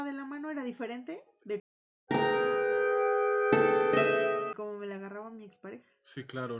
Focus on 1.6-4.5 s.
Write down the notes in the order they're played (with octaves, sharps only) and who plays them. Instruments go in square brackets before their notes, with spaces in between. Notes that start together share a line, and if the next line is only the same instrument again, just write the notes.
[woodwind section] G#4 B4 G5 [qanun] A#4 A#5
[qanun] A4
D#5 E5